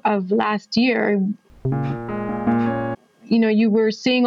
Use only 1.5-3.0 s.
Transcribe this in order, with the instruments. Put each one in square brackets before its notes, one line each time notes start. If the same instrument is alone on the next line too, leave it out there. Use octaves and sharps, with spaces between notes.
[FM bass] C3
[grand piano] A#2 [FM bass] C#3
[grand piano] A#2
G#3
A#2
[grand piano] A#2 [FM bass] A#3
[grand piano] C#4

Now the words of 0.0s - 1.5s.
of last year